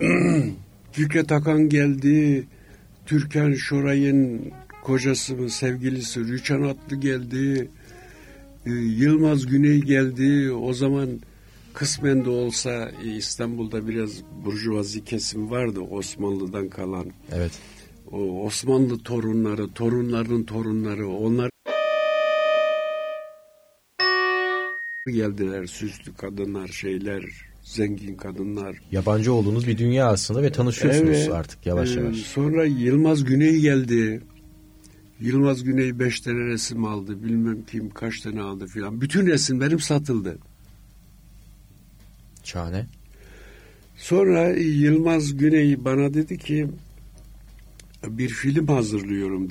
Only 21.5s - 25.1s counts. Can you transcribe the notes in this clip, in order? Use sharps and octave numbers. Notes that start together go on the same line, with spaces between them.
D5 D#5
F#4 D5 A#6